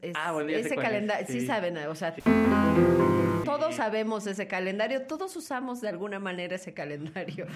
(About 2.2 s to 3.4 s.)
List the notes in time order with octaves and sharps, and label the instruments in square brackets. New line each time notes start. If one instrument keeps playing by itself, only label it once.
[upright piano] F2 A3
F2
G#3
E3
F3
C3
G#2
E3